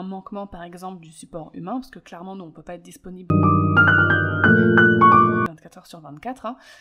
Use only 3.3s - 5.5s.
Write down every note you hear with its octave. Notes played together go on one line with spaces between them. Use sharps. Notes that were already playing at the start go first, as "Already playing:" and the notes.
Already playing: G2 D#3 F#3 D#6
D6
F6
F#6
F6
G6
A#2 F3 A3 F#6
F#6
C#6
D6